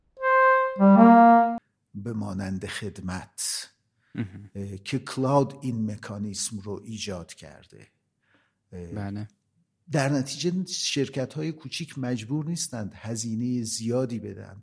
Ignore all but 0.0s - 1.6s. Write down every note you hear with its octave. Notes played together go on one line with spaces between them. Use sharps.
C5
G3
A#3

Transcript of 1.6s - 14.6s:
به مانند خدمت که کلاود این مکانیسم رو ایجاد کرده. بله. در نتیجه شرکت های کوچیک مجبور نیستند هزینه زیادی بدن.